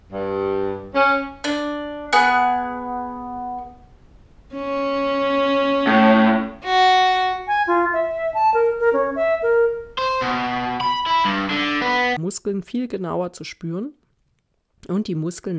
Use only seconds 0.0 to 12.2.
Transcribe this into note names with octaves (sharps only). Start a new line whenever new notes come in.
G2
C#4
D4
B3 G#4 F#5 F#6
C#4
A2
F#4
G#5
F4
E5
A5
A#4
A#4
C#4
E5
A#4
C5
B2
B5
E4
G2
D3
B3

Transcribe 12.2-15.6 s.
Muskeln viel genauer zu spüren und die Muskeln